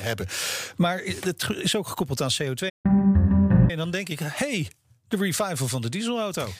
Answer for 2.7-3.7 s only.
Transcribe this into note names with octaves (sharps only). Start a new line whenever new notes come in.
G3
F2
G3
G#1 F#2 B2 F3